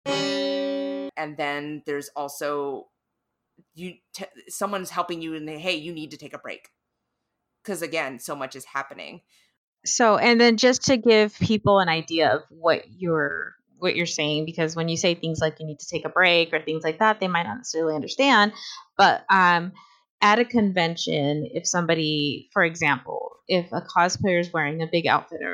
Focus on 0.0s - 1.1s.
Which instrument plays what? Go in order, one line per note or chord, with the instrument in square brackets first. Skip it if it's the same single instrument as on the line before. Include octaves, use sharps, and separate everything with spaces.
[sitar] G3 C#4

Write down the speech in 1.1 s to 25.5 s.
And then there's also you t- someone's helping you and they, hey, you need to take a break because again, so much is happening. So, and then just to give people an idea of what you're what you're saying because when you say things like you need to take a break or things like that they might not necessarily understand but um at a convention if somebody for example if a cosplayer is wearing a big outfit